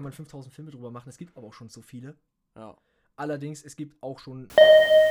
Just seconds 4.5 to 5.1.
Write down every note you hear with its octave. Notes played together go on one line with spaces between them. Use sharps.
D#5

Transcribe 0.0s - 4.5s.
man 5000 Filme drüber machen. Es gibt aber auch schon so viele. Ja. Allerdings, es gibt auch schon